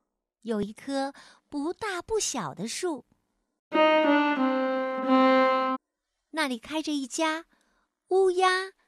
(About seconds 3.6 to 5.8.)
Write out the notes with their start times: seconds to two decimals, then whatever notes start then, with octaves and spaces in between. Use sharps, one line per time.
3.73 D#4
4.06 D4
4.39 C4
5.05 C4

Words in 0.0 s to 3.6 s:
有一棵不大不小的树，